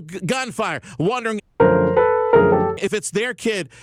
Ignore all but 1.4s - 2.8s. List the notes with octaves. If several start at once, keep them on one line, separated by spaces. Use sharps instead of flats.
F#2 D3 F3 A3 A#4 C5
A4 B4
F#2 D3 F3 A3 G#4 A#4
G4 A4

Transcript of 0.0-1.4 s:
g- gunfire, wondering